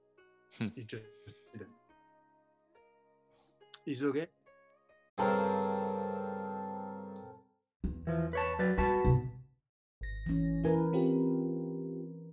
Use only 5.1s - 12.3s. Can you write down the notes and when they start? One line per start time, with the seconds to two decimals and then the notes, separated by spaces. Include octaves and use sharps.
5.18 G2 C#3 C4 A4 A#4
7.84 E2
8.07 E3 F3
8.33 B4 C#5 A5
8.59 F#3 B4 D5
8.78 G3 F#4 B4 A5
9.05 C3 D#3
10.01 G#1 A#6
10.26 E3 C#4
10.64 E3 E4 A#4 B4 G#5
10.93 C4 F4 G4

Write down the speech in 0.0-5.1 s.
Hmm. You just didn't. Is it okay?